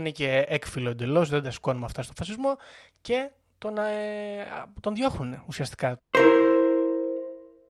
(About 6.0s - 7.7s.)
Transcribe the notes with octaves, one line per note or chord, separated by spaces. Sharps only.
E4 A#4 C5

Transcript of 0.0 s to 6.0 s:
είναι και έκφυλο εντελώς, δεν τα σηκώνουμε αυτά στο φασισμό και τον, ε, τον διώχνουν ουσιαστικά.